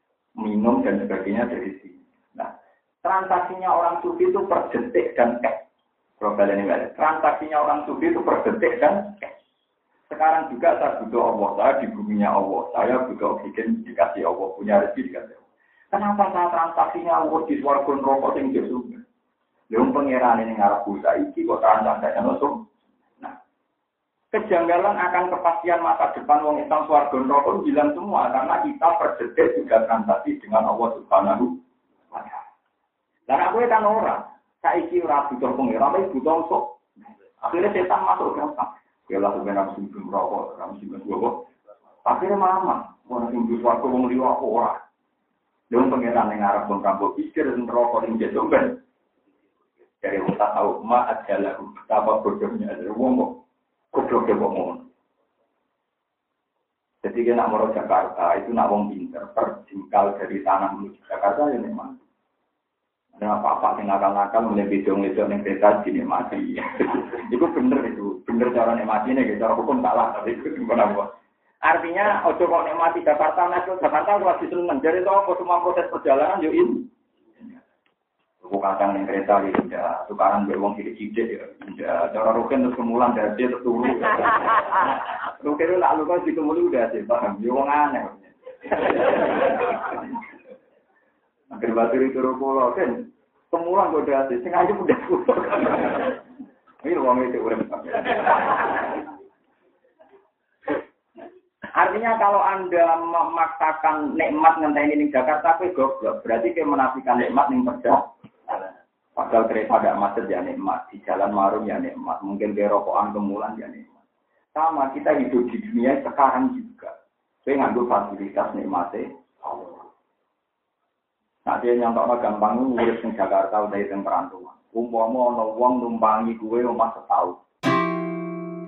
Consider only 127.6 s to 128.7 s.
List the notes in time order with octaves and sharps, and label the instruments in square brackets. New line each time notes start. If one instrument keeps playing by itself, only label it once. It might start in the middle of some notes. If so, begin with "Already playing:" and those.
[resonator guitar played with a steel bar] F3 G3 C4 E4 F#4 G4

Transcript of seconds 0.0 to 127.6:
minum dan sebagainya dari sini. Nah, transaksinya orang sufi itu per detik dan cash. Global ini Transaksinya orang sufi itu per detik dan cash. Sekarang juga saya butuh Allah, saya di buminya Allah, saya butuh oksigen dikasih Allah, punya rezeki dikasih Allah. Kenapa saya transaksinya Allah di suara rokok yang jauh Yang pengiran ini ngarap busa iki kok transaksinya nusuk. Kejanggalan akan kepastian masa depan wong Islam suarga neraka bilang semua karena kita per juga transaksi dengan Allah Subhanahu wa taala. Dan aku kan orang, saiki ora butuh pengiran, tapi butuh sok. Akhirnya setan masuk gampang. Ya lah sebenarnya harus hidup merokok, harus hidup gua Akhirnya mama, orang yang hidup suarga wong liwa ora. Yang pengiran yang bang kambo pikir neraka yang jatuh ben. Dari wong tak tahu ma adalah betapa bodohnya ada wong kok gobloknya kok ngono. Jadi kita mau Jakarta itu nak wong pinter perjingkal dari tanah menuju Jakarta ya memang. Nah, apa-apa yang nakal-nakal mulai bidung itu yang kereta dinikmati. itu bener itu, bener cara nikmati ini, cara hukum salah, tapi itu gimana buat. Artinya, ojo kok nikmati Jakarta, nah Jakarta wajib seneng. Jadi itu apa semua proses perjalanan yuk ini. Tuku kacang yang kereta ya tidak, tukaran beruang sidik-sidik ya tidak. Cara rukin terus kemulan dari dia terus turu. Rukin itu lalu kan dikemuli udah sih, paham? Ya wong aneh. Akhir batu itu rukulo kan, kemulan kok udah sih, sengaja udah Ini uang itu udah. Artinya kalau Anda memaksakan nikmat ngenteni di Jakarta, tapi goblok. Berarti kayak menafikan nikmat ning perjalanan. Padahal kereta ada macet ya nikmat, di jalan marung ya nikmat, mungkin di rokokan kemulan ya nikmat. Sama kita hidup di dunia sekarang juga. Saya ngambil fasilitas nikmatnya. Nah dia nyontok gampang ngurus di Jakarta udah itu perantauan. Umpama ono wong numpangi gue omah setahun.